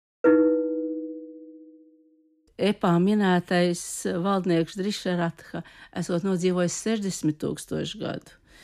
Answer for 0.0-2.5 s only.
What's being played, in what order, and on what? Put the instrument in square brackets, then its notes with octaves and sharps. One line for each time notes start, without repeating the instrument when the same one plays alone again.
[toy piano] D#4 E4 B4